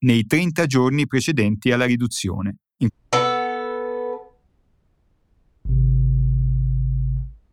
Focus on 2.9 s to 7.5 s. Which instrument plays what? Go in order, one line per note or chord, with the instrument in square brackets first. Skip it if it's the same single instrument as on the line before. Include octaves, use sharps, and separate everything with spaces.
[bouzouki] B3 A4
[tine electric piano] G#1 C3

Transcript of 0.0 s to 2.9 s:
nei 30 giorni precedenti alla riduzione. In